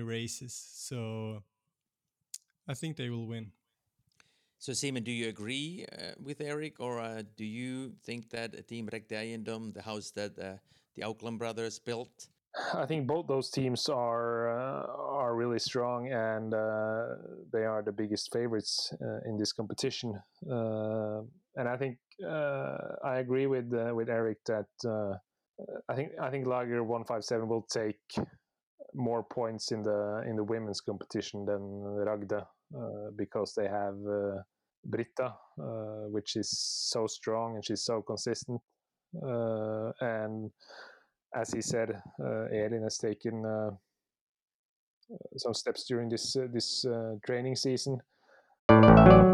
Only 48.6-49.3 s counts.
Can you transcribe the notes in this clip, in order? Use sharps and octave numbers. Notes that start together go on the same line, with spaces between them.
A2 D5
D5
A1
E5
F#3 D5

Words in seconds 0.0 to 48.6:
races. So I think they will win. So, Simon, do you agree uh, with Eric, or uh, do you think that Team Ragde Eiendom, the house that uh, the Aukland brothers built, I think both those teams are uh, are really strong, and uh, they are the biggest favorites uh, in this competition. Uh, and I think uh, I agree with uh, with Eric that I think I think Lager one five seven will take more points in the in the women's competition than Ragde because they have Britta, which is so strong and she's so consistent, and as he said, uh, Elin has taken uh, some steps during this uh, this training season.